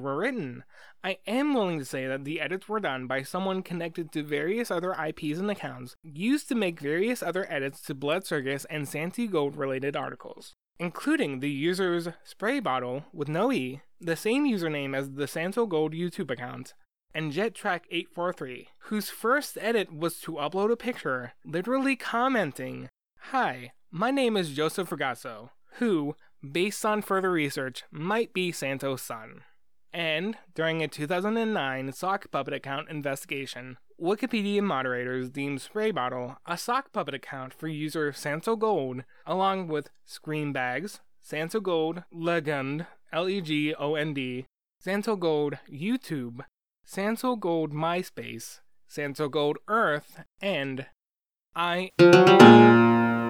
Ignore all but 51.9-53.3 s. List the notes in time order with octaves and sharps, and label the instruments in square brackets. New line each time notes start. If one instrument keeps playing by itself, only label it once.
[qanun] F3
F#3
G3
[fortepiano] A#2 [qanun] G#3